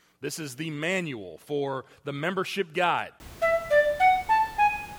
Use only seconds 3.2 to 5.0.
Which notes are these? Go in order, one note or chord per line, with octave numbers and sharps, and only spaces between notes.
E5
D5
F#5
A5
G#5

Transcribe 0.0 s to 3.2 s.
This is the manual for the membership guide.